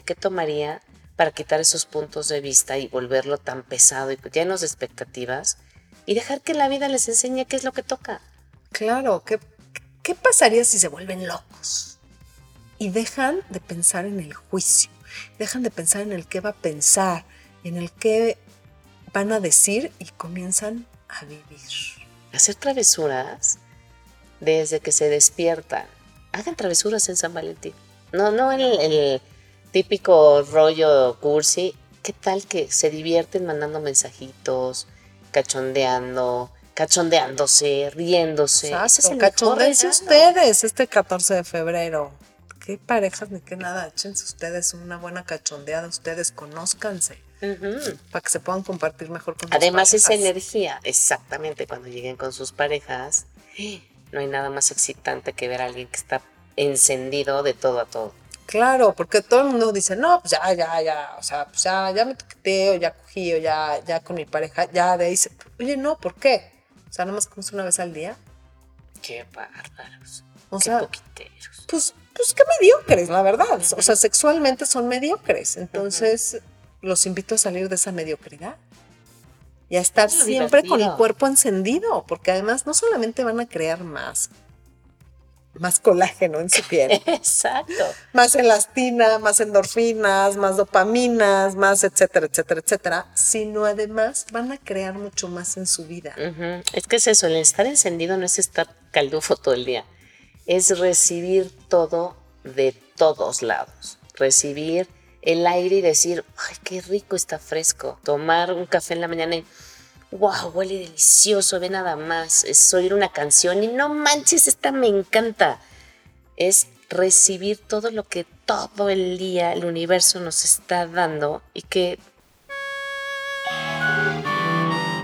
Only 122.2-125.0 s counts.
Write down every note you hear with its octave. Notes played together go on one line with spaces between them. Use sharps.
C#5
D#2 E5 F#5 G#5
G4 G#4 F5 F#6
D3 E3 G3 D5 C#6
A#5